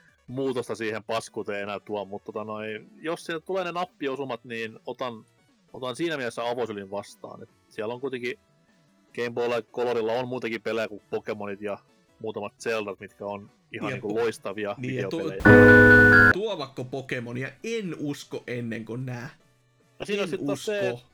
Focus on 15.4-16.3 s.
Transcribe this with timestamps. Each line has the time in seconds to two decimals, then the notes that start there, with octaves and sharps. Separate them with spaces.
15.45 G#2 G#3 B3 F#6 A6
15.68 F#6
15.90 F#6
16.12 F6 G#6